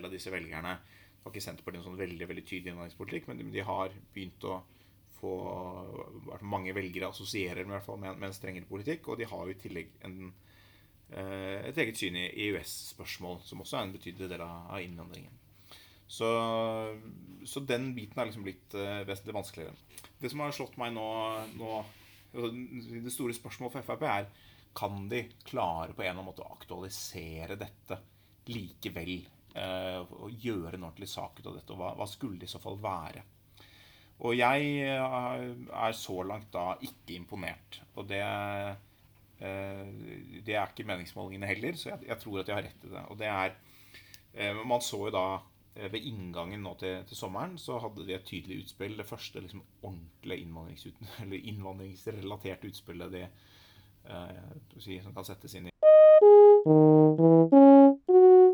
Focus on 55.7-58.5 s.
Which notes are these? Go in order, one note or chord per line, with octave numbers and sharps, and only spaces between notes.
D#5
G#4
D#3
E3
C#4
F#4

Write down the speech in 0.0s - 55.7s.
del av disse velgerne. Det var ikke Senterpartiet en sånn veldig veldig tydelig innvandringspolitikk, men de, de, har begynt å få Mange velgere assosierer med, med, med en strengere politikk, og de har jo i tillegg en, eh, et eget syn i EØS-spørsmål, som også er en betydelig del av innvandringen. Så, så, den biten er liksom blitt uh, vesentlig vanskeligere. Det som har slått meg nå, nå Det store spørsmålet for Frp er kan de klare på en eller annen måte å aktualisere dette likevel? Uh, og gjøre en ordentlig sak ut av dette? Og hva, hva skulle det i så fall være? Og jeg er så langt da ikke imponert. Og det, det er ikke meningsmålingene heller, så jeg, jeg, tror at jeg har rett i det. Og det er Man så jo da Eh, ved inngangen nå til, til, sommeren så hadde de et tydelig utspill. Det første liksom, ordentlige innvandringsrelaterte utspillet de, eh, si, som kan settes inn